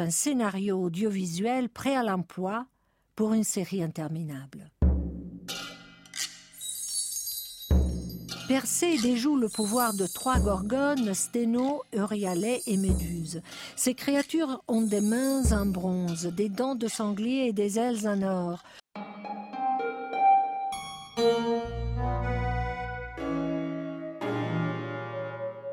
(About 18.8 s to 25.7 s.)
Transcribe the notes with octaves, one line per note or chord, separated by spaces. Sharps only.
G#3
G#5
C4
A#4
G5
C#6
A#3
A#1
A#2 B3
B4 F#5
E3 C#4 D#5
A#2 G3 D4 G#4
E3
C#5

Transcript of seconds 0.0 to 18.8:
un scénario audiovisuel prêt à l'emploi pour une série interminable. Persée déjoue le pouvoir de trois gorgones, Sténo, Euryalais et Méduse. Ces créatures ont des mains en bronze, des dents de sanglier et des ailes en or.